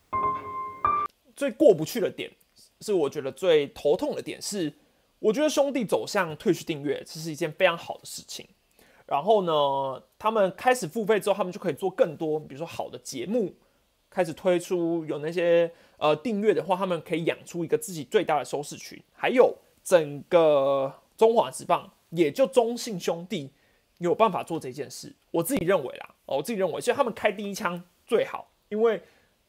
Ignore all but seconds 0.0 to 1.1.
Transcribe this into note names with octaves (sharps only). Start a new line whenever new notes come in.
C6
C6
D6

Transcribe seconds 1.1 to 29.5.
最过不去的点是，我觉得最头痛的点是，我觉得兄弟走向退去订阅，这是一件非常好的事情。然后呢，他们开始付费之后，他们就可以做更多，比如说好的节目。开始推出有那些呃订阅的话，他们可以养出一个自己最大的收视群。还有整个中华职棒，也就中信兄弟有办法做这件事。我自己认为啦，哦，我自己认为，所以他们开第一枪最好，因为